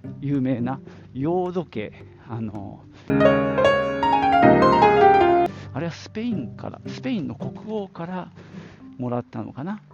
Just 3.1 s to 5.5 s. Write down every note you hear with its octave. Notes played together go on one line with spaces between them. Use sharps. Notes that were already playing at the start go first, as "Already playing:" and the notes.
Already playing: D#2 C#3 G#3
D#5
C#5
C5
C#5
A#5
G#5
G5
F5
C#2 C3 F3 A#3 D#4 D#5
C5 C6
A#5
G#4 G#5
F5
G4 G5
G5
F4 F5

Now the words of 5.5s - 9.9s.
あれはスペインからスペインの国王からもらったのかな。